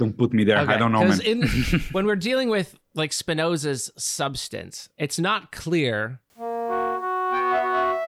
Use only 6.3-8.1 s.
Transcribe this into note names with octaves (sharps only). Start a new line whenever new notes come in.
A#3
F#4
F#4
B3 G5
E5
F#4
E5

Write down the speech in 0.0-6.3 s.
Don't put me there. Okay. I don't know, man. in, when we're dealing with like Spinoza's substance, it's not clear